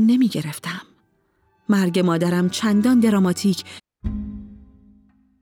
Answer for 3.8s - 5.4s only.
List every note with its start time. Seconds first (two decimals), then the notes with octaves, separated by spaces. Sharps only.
4.04 G#3 C4